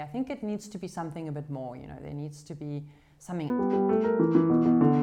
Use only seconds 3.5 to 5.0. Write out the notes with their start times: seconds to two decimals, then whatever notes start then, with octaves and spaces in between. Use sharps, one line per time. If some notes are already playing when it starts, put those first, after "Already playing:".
Already playing: B3
3.59 G3
3.73 G3
3.89 A3
4.04 A#4
4.19 E3
4.35 E3
4.49 B2
4.65 B2
4.81 D3